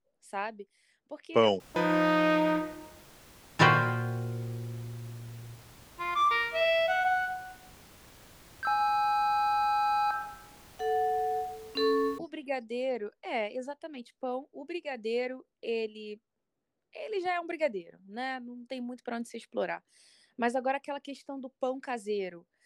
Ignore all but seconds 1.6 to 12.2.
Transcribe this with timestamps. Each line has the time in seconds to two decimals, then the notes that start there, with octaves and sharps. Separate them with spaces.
1.76 F3 D#4 B4
3.59 A#2 F4 F#4 B4 C5 G5
5.99 F4
6.16 D6
6.31 A#4
6.53 E5
6.88 F#5
7.05 F#5
8.63 G#5 E6 G6
10.79 A4 F#5
11.75 C#4 A4 C#6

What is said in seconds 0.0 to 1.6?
sabe? Porque pão.